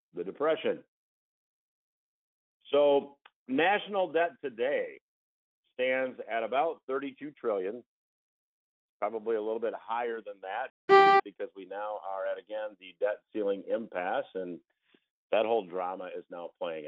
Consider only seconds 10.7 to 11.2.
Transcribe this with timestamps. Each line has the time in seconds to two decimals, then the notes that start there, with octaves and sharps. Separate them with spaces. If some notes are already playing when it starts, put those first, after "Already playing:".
10.90 G4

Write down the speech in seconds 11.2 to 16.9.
because we now are at again the debt ceiling impasse and that whole drama is now playing